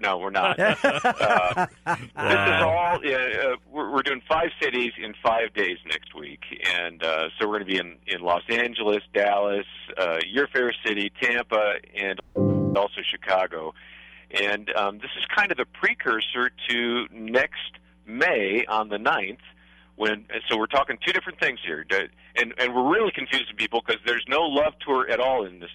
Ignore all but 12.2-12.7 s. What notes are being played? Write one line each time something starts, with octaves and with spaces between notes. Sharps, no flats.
A1 G2 D3 G3 G4 C5